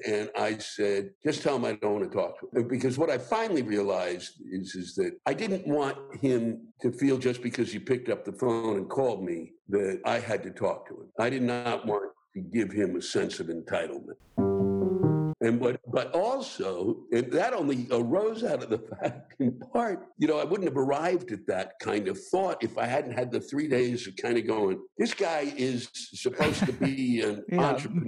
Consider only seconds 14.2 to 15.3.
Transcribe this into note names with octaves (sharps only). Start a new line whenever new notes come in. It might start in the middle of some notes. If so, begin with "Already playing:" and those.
G2 G3
G2
F#3
D#3